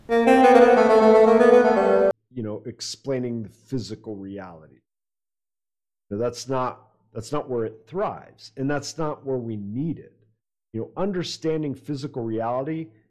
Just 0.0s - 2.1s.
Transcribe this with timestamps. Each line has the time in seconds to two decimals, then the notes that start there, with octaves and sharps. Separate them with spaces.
0.10 A#3
0.27 C4
0.43 B3
0.54 A#3
0.60 B3
0.76 A3
0.89 A3
1.02 A3
1.14 A3
1.26 A#3
1.39 B3
1.51 B3
1.64 A3
1.76 G3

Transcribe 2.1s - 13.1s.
you know explaining the physical reality now, that's not that's not where it thrives and that's not where we need it you know understanding physical reality